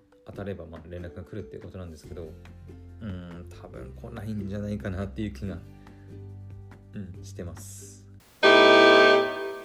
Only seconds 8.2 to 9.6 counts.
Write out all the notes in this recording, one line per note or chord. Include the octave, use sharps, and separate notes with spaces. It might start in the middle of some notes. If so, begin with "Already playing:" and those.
A2 B3 D#4 E4 G4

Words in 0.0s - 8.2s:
当たればまあ連絡が来るっていうことなんですけどうん多分来ないんじゃないかなっていう気が、うん、してます。